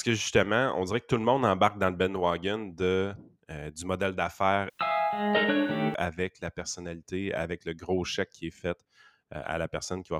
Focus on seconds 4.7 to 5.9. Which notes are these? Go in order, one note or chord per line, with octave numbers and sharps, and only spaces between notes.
E5 F5 G#5 D#6 E6
G#3
G#3 D#4 A4 A#4 D#5
D4 C#5 F#6
D#3 A3 G4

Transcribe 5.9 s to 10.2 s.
avec la personnalité, avec le gros chèque qui est fait euh, à la personne qui va